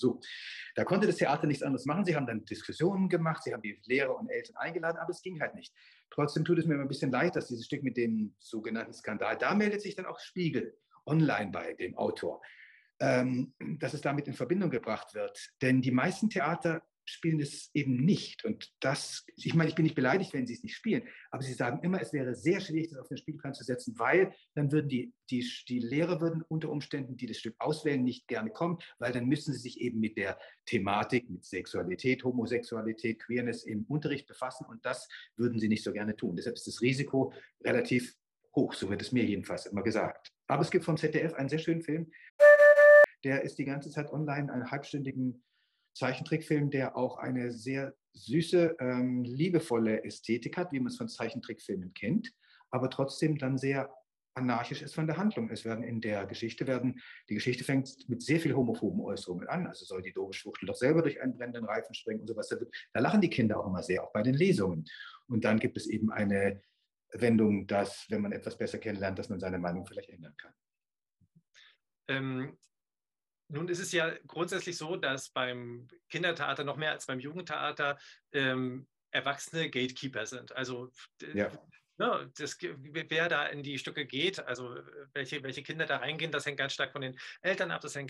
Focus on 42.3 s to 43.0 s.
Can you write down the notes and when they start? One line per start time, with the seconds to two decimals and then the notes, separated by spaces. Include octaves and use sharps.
42.40 D5
42.58 D5
42.76 D5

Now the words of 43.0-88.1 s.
der ist die ganze Zeit online, einen halbstündigen Zeichentrickfilm, der auch eine sehr süße, ähm, liebevolle Ästhetik hat, wie man es von Zeichentrickfilmen kennt, aber trotzdem dann sehr anarchisch ist von der Handlung. Es werden in der Geschichte werden, die Geschichte fängt mit sehr viel homophoben Äußerungen an. Also soll die doofe Schwuchtel doch selber durch einen brennenden Reifen springen und sowas. Da lachen die Kinder auch immer sehr, auch bei den Lesungen. Und dann gibt es eben eine Wendung, dass, wenn man etwas besser kennenlernt, dass man seine Meinung vielleicht ändern kann. Ähm, nun ist es ja grundsätzlich so, dass beim Kindertheater noch mehr als beim Jugendtheater ähm, Erwachsene Gatekeeper sind. Also ja. ne, das, wer da in die Stücke geht, also welche, welche Kinder da reingehen, das hängt ganz stark von den Eltern ab, das hängt